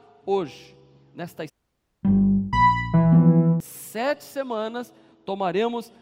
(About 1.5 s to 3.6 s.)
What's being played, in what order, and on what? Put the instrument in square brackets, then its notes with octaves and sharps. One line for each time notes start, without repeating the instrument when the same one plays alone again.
[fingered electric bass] G1 G3
[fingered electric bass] A#1 [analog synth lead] B5
[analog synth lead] E3
[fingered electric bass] F3 B3